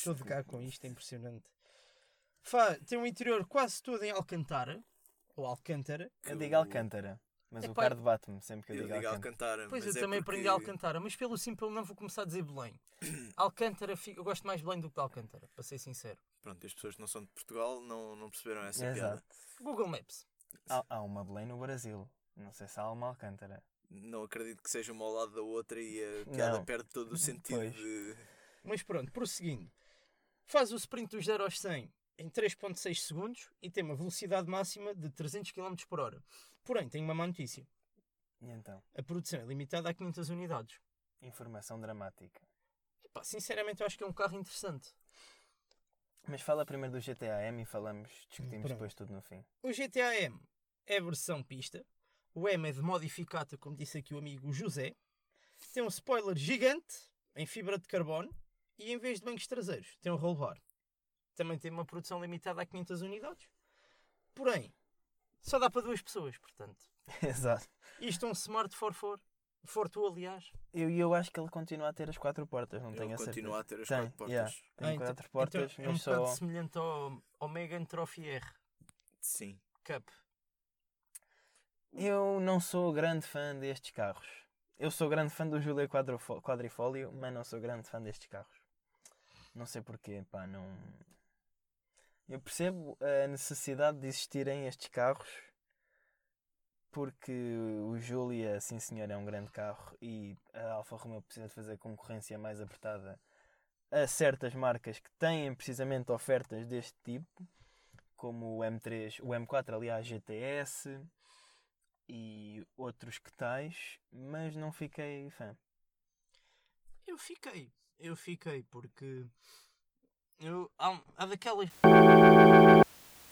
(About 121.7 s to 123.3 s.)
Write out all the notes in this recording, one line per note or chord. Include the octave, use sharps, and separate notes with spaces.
E3 A3 F#4 G4 C#5 G5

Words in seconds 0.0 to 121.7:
todo cá com isto, é impressionante. Fa- tem um interior quase todo em Alcantara. Ou Alcântara. Eu que digo o- Alcântara, mas o Epá, Cardo bate-me sempre que eu, Eu digo digo Alcântara. Alcantara. Pois mas eu é também porque- aprendi Alcantara, mas pelo simples não vou começar a dizer Belém. Alcântara, eu gosto mais de Belém do que de Alcântara, para ser sincero. Pronto, as pessoas que não são de Portugal não, não perceberam essa Exato. piada. Google Maps. Há, há uma Belém no Brasil. Não sei se há uma Alcântara. Não acredito que seja uma ao lado da outra e a piada Não. perde todo o sentido Pois. de... Mas pronto, prosseguindo. Faz o sprint dos 0 aos 100 em 3.6 segundos e tem uma velocidade máxima de 300 km por hora. Porém, tem uma má notícia. E então? A produção é limitada a 500 unidades. Informação dramática. Epá, sinceramente, eu acho que é um carro interessante. Mas fala primeiro do GTA M e falamos, discutimos Pronto. depois tudo no fim. O GTA M é a versão pista. O M é de modificata, como disse aqui o amigo José. Tem um spoiler gigante em fibra de carbono e em vez de bancos traseiros tem um roll bar. Também tem uma produção limitada a 500 unidades. Porém, só dá para duas pessoas, portanto. Exato. Isto é um Smart 44. Fortu, aliás. Eu, eu acho que ele continua a ter as quatro portas, não Ele tenho a certeza. continua a ter as Tem, quatro portas. yeah, tem Ah, então- quatro portas, então é um bocado só... semelhante ao, ao Megan Trophy R Sim. Cup. Eu não sou grande fã destes carros. Eu sou grande fã do Julia Quadrifólio, mas não sou grande fã destes carros. Não sei porquê, pá, não... Eu percebo a necessidade de existirem estes carros porque o Julia, sim senhor, é um grande carro e a Alfa Romeo precisa de fazer concorrência mais apertada a certas marcas que têm precisamente ofertas deste tipo, como o M3, o M4, aliás, GTS e outros que tais, mas não fiquei fã. Eu fiquei. Eu fiquei porque. Eu, há, há daquelas